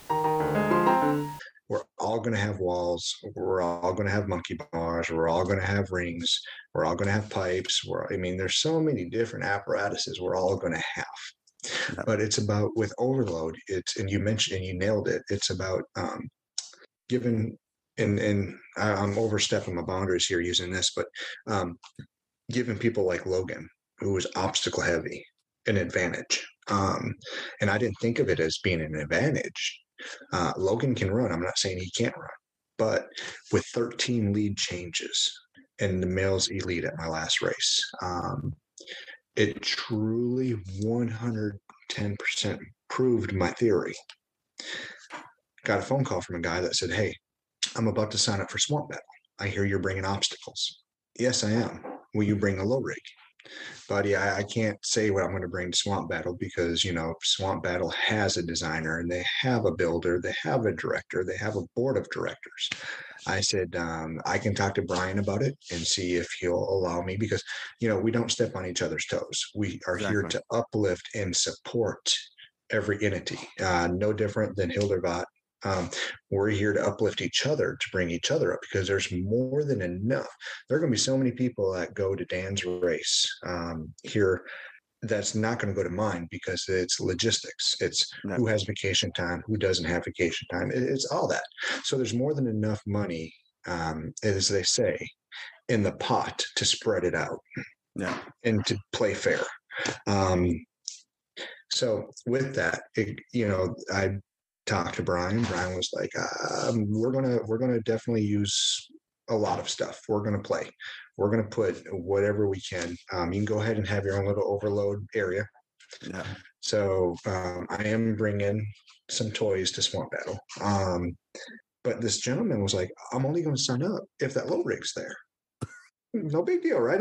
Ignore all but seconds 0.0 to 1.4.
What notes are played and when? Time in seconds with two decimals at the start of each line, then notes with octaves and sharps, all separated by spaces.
0.10 D#3 A#5
0.24 D#3 A#5
0.40 D2
0.55 G#3
0.71 F3 C6
0.86 C4 A#5
1.02 D3